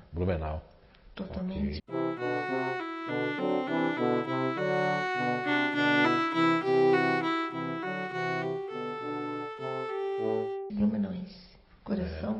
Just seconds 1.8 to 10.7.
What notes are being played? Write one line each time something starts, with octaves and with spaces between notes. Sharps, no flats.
C3 E3 E4
B2 D3 F#4
C3
E4
B2 D3 D4
D3 F#3 C4
C3 E3 D4
B2 D3 E4
C3 E4
D3 F#3 F#4
B2 D3
C3 D4
B2 D3 D4
E4
C3 E3 E4
C3 E3 G4
F#4
E4
C3 E3 E4
D3 F#3 F#4
C3 E3 F#4
G4
B2 D3 A4
B2 D3
C3 A4
G4
A2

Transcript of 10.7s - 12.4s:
blumenauense. Coração é.